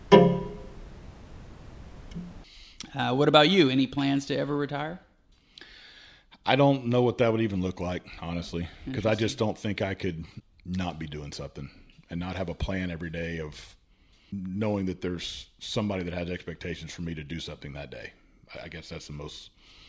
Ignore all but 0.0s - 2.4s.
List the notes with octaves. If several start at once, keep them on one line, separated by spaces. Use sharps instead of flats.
C#2 G2 C#3 F3 G3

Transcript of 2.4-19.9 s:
Uh, what about you? Any plans to ever retire? I don't know what that would even look like, honestly, because I just don't think I could not be doing something and not have a plan every day of knowing that there's somebody that has expectations for me to do something that day. I guess that's the most